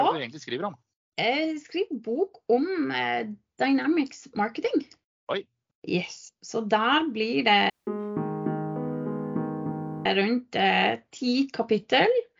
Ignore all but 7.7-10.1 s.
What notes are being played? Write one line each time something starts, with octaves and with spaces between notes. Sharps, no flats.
G#3
D#3
D#3
B3
G#3
D#3
D#3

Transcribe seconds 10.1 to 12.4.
rundt eh, ti kapittel